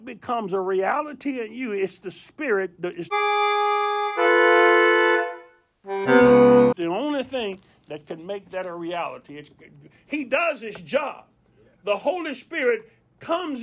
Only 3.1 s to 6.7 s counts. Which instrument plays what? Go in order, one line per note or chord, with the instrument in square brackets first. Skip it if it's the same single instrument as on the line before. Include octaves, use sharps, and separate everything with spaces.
[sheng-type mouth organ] G#4 D6
F4 A4 B4
[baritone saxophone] G3
[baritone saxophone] C3 [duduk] B3
[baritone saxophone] C#2